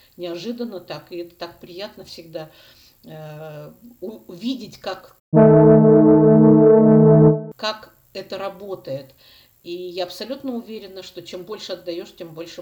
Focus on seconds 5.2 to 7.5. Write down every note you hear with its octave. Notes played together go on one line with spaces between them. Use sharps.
D#3 A3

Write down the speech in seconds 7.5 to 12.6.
как это работает. И я абсолютно уверена, что чем больше отдаешь, тем больше